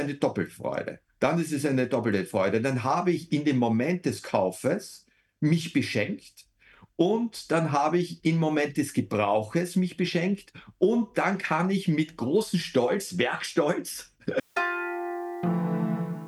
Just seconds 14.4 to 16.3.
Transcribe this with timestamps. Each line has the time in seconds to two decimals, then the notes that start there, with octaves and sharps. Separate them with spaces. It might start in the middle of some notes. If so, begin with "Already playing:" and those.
14.56 F4 G4 A5
15.43 D3 E3 F3 A3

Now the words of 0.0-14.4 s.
eine Doppelfreude. Dann ist es eine doppelte Freude. Dann habe ich in dem Moment des Kaufes mich beschenkt und dann habe ich im Moment des Gebrauches mich beschenkt und dann kann ich mit großem Stolz, Werkstolz,